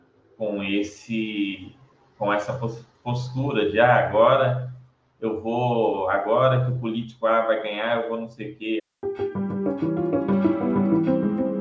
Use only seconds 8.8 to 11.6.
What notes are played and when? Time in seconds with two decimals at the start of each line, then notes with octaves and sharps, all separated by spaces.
9.03 G4
9.19 G4
9.35 G3
9.50 G3
9.66 C#4
9.82 E3
9.97 F4
10.13 C#4
10.28 G3
10.44 E4
10.61 B3
10.76 G3
10.92 E3
11.07 C4
11.23 G#3
11.38 C4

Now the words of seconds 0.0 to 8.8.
com esse com essa postura de ah, agora eu vou agora que o político A vai ganhar eu vou não sei o que